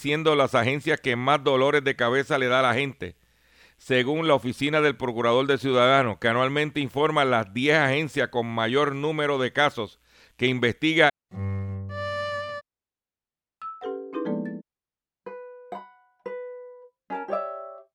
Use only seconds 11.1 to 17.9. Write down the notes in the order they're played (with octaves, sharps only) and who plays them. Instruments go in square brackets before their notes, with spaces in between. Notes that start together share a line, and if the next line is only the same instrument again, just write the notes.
[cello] G2
D5
[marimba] E6
C#4 G4 A4 B4 F#5
C#4 D#4 E4 G#4 B4 C6
F3 G#3 A#3 B3 A4 D5
A6
[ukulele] B4
F#5 B5
B4
C#4 A#4 A5
G4 C#5 D5 E5